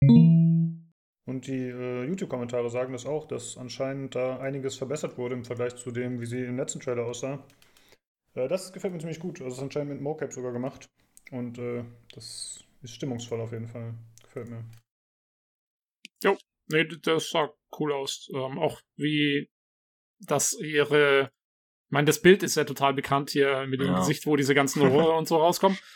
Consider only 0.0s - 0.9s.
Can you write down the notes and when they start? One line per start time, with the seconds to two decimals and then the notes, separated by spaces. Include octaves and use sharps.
0.02 C#3
0.09 A#3
0.16 E3